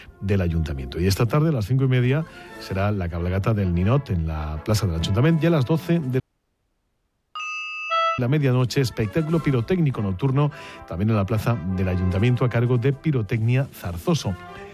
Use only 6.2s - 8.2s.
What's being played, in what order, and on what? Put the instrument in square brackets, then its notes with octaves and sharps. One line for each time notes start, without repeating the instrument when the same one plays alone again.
[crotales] D#6 E7
[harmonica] E5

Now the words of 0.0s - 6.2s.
del Ayuntamiento. Y esta tarde, a las cinco y media, será la cabalgata del Ninot en la Plaza del Ayuntamiento y a las doce de